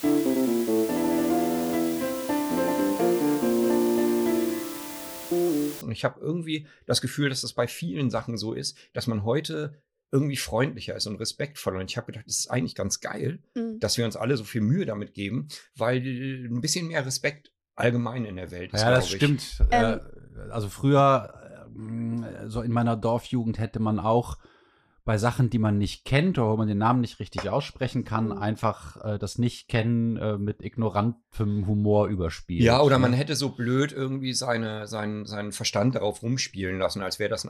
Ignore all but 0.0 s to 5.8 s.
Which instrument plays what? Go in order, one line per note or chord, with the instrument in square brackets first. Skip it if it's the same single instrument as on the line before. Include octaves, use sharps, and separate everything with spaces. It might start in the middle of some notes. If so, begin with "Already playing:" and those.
[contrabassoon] D3 [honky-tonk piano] E4
[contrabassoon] C3
C3
A#2
A2
[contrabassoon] E2 [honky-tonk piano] D4
[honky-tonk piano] E4
D4
E4
D4
F4
E4
C4
D4
[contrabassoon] E2
[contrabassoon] F2 [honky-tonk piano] C4
[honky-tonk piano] D4
[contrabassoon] G2 [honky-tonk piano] C4
[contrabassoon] F3 [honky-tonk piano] A#3
[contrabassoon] D3
[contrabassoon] A#2 [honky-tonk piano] C4
[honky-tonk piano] C4
D4
D4
E4
[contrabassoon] F3
E3
D3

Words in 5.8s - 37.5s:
Und ich habe irgendwie das Gefühl, dass das bei vielen Sachen so ist, dass man heute irgendwie freundlicher ist und respektvoller. Und ich habe gedacht, das ist eigentlich ganz geil, Mhm. dass wir uns alle so viel Mühe damit geben, weil ein bisschen mehr Respekt allgemein in der Welt ist. Ja, das ich. stimmt. Ähm, äh, also früher, äh, so in meiner Dorfjugend hätte man auch bei Sachen, die man nicht kennt oder wo man den Namen nicht richtig aussprechen kann, Mhm. einfach äh, das Nicht-Kennen äh, mit ignorantem Humor überspielt. Ja, oder man ne? hätte so blöd irgendwie seine, seinen, seinen Verstand darauf rumspielen lassen, als wäre das ein